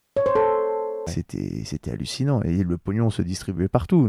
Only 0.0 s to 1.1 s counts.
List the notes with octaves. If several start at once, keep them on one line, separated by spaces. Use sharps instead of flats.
C#5
C5
A4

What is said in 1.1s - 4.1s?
c'était c'était hallucinant. Et le pognon se distribuait partout.